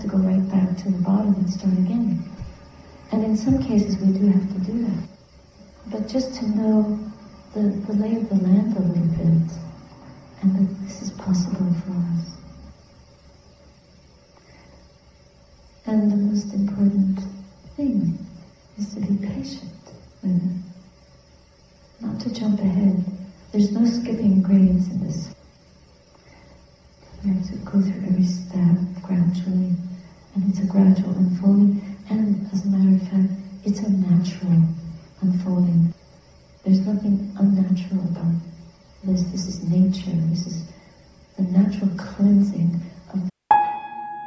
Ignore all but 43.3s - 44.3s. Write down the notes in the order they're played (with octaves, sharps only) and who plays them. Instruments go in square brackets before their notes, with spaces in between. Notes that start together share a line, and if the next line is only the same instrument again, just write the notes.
[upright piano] G#5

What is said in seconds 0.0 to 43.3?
to go right back to the bottom and start again. And in some cases we do have to do that. But just to know the, the lay of the land a little bit, and that this is possible for us. And the most important thing is to be patient with it not to jump ahead. There's no skipping grades in this. You have to go through every step gradually, and it's a gradual unfolding. And as a matter of fact, it's a natural unfolding. There's nothing unnatural about this. This is nature. This is the natural cleansing of